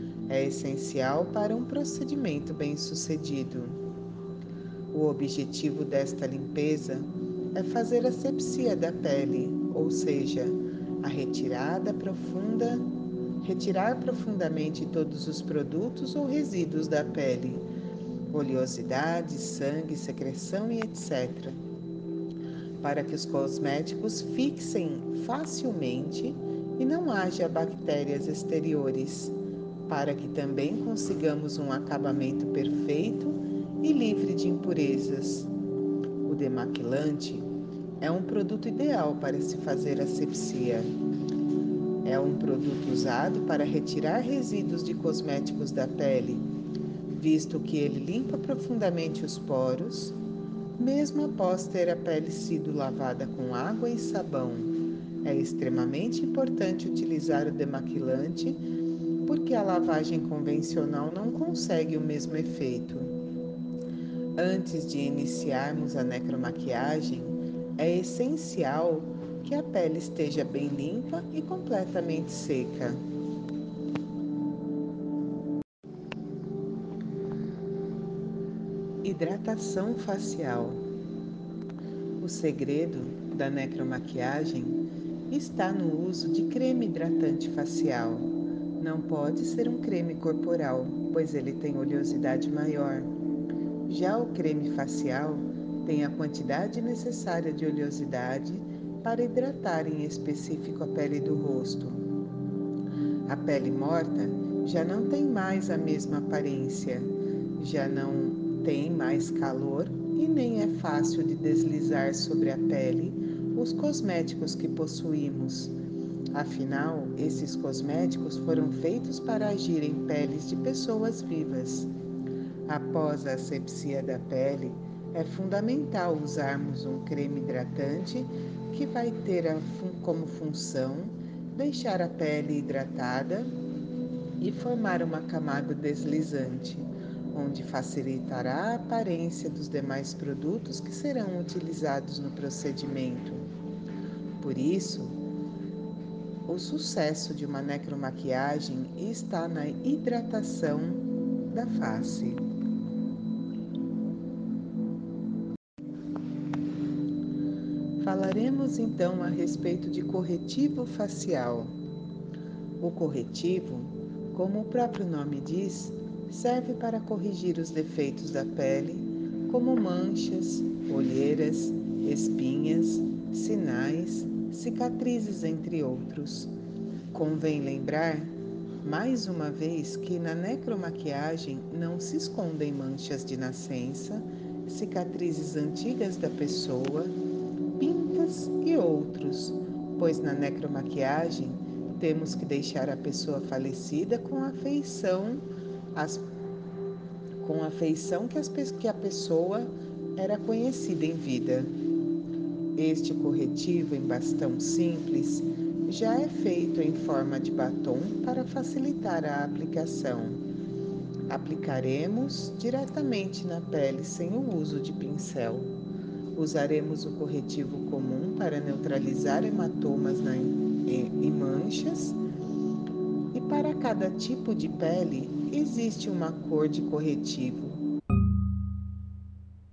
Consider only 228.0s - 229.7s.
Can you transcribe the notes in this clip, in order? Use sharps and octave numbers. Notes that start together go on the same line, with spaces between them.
A1 E2 A2 G3 D#6